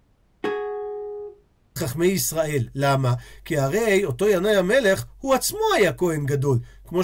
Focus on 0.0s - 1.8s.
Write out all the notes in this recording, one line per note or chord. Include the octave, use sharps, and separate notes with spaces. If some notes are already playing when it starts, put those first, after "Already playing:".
F#4 G#4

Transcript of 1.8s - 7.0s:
חכמי ישראל. למה? כי הרי אותו ינאי המלך הוא עצמו היה כהן גדול. כמו